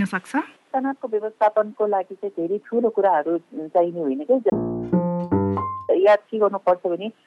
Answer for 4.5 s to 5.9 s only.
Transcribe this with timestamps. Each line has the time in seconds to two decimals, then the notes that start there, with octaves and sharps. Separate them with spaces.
4.52 A#1
4.93 F3
5.32 G2
5.57 C6